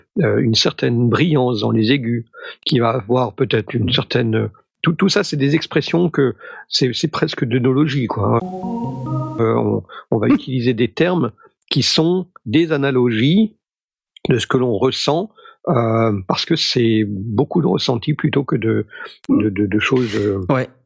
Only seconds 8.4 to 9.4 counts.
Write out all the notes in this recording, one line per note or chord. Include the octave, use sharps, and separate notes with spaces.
F#3
A#3
C3
D#4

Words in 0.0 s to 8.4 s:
une certaine brillance dans les aigus, qui va avoir peut-être une certaine tout, tout ça, c'est des expressions que c'est c'est presque d'œnologie, quoi.